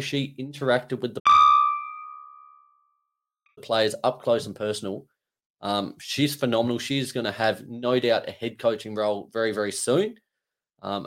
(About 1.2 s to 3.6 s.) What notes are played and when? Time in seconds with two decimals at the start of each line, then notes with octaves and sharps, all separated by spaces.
1.27 D6 D#6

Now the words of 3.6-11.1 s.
players up close and personal, um, she's phenomenal. She's going to have no doubt a head coaching role very very soon. Um,